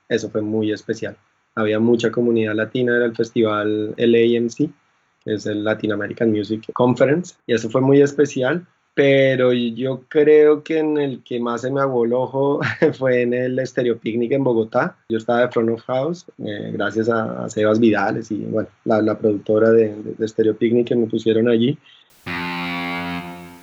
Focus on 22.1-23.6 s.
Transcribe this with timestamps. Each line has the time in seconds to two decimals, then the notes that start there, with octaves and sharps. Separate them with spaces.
22.27 F2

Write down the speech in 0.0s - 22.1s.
Eso fue muy especial había mucha comunidad latina, era el festival LAMC, es el Latin American Music Conference, y eso fue muy especial pero yo creo que en el que más se me aguó el ojo fue en el Stereo Picnic en Bogotá. Yo estaba de front of house, eh, gracias a, Sebas Vidales y bueno, la, productora de, de, Stereo Picnic que me pusieron allí.